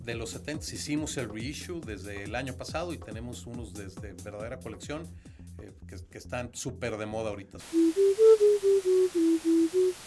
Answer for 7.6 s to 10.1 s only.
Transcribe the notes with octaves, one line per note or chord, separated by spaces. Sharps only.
E4
G4
A4
G#4
G4
F#4
F4
E4
E4
F#4